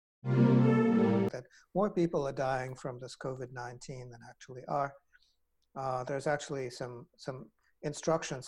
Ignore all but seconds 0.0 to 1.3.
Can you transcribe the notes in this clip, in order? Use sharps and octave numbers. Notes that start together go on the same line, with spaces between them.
C3 G3 A#3 F4
A4
A2 G3 A#3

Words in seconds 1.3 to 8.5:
that more people are dying from this COVID nineteen than actually are. Uh, there's actually some some instructions,